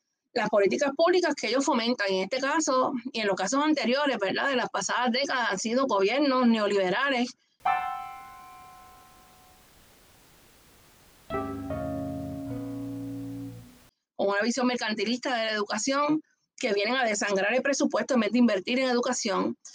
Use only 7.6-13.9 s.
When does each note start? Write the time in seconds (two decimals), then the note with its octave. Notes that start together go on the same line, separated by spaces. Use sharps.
7.65 F#5 G5 C6 E6 A6
11.30 D2 G2 C#4 G4 E5
11.70 F2 A2 C#3 C#5 D#5 F5
12.46 A#1 B3